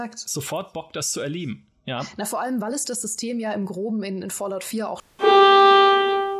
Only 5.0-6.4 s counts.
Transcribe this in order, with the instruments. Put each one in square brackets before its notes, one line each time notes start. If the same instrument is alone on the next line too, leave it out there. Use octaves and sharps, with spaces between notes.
[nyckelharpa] G4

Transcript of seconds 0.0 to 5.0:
sofort Bock, das zu erleben. Ja. Na, vor allem, weil es das System ja im Groben in, in, Fallout 4 auch